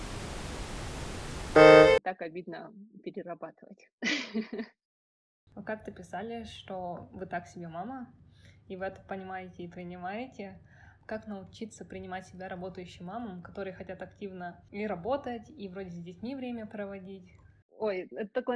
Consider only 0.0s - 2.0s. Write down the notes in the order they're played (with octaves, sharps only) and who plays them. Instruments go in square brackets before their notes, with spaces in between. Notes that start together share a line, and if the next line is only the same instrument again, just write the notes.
[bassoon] D#3 [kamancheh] A4 C5